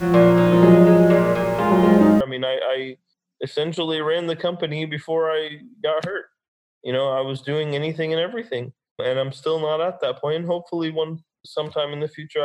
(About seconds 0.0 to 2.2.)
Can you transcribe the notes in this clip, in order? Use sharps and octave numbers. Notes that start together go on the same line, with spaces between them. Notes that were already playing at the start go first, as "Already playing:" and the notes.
Already playing: F3 F#3
A#2
D#4
F3
F#3 G#3
G#3
A#2
A#2
G#3 F4
F#3
F3 G#3
D#4